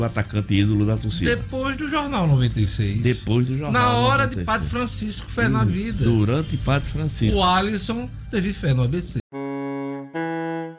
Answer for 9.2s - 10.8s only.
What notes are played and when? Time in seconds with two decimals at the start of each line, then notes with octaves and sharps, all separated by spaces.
9.34 C#3
10.15 E3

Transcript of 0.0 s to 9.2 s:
o atacante ídolo da torcida. Depois do Jornal 96. Depois do Jornal Na hora 96. de Padre Francisco, fé Isso, na vida. Durante Padre Francisco. O Alisson teve fé no ABC.